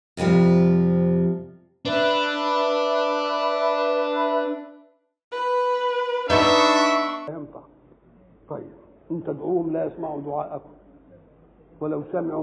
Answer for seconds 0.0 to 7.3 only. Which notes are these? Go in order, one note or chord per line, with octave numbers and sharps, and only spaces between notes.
F2 C3 D#3 F3 G3
D4 B4 E5
B4
B3 D4 D#4 E5 C#6